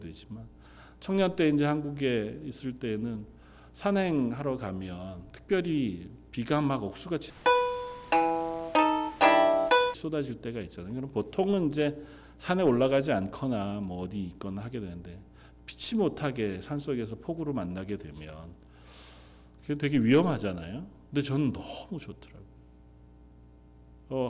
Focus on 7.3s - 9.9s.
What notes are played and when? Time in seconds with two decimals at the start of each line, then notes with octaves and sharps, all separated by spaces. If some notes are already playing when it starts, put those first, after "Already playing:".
7.46 B4
8.12 E3
8.75 D#4 A4
9.21 D#3 G3 D4 E4
9.71 B4